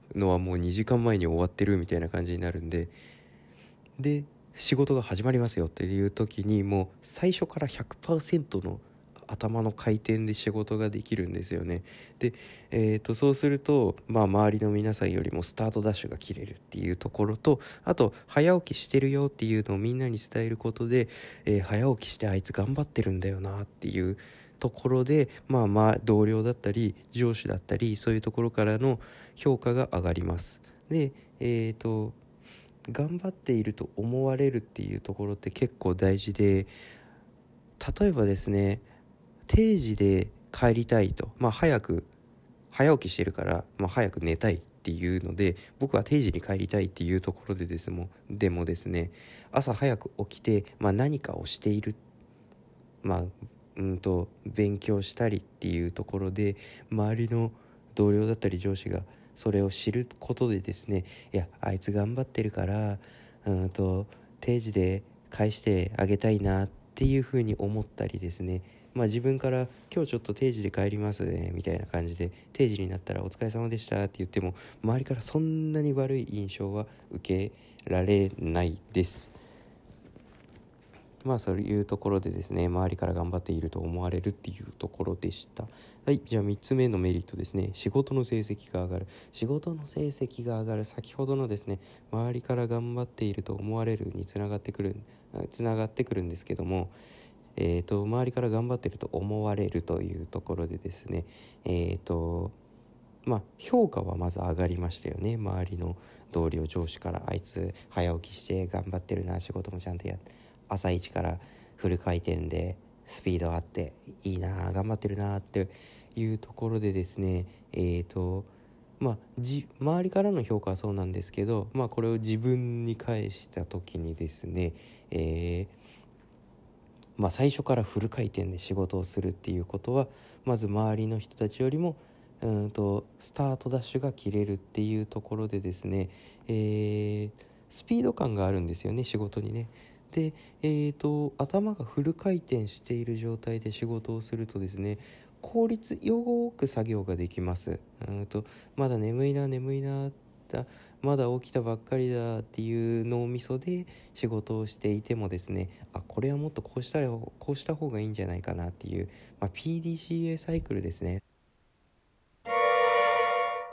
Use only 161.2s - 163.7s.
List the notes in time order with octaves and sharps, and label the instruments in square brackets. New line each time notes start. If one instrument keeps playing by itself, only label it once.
[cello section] A#4 B4 D5 [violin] F5 C#6